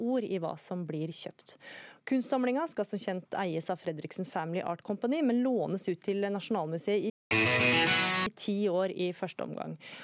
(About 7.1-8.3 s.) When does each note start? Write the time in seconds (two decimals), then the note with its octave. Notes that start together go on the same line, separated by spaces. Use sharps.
7.32 A2
7.46 B2
7.60 B2
7.73 E3
7.87 F#3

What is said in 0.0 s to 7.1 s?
ord i hva som blir kjøpt. Kunstsamlinga skal som kjent eies av Fredriksen Family Art Company, men lånes ut til Nasjonalmuseet